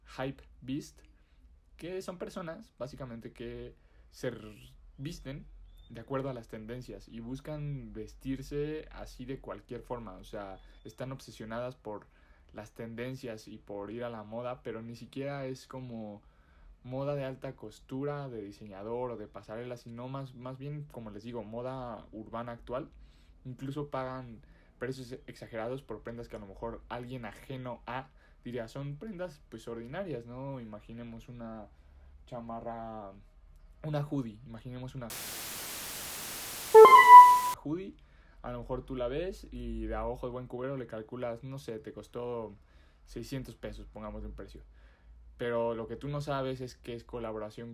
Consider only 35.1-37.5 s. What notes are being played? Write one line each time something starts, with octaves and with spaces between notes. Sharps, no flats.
A4
C6
B5